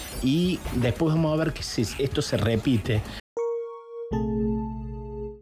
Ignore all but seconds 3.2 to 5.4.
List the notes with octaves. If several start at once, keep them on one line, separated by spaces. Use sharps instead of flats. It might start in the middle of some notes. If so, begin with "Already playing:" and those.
A#4 C#6
A#1 C3 A3 G#4 A5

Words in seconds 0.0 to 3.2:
Y después vamos a ver que si esto se repite.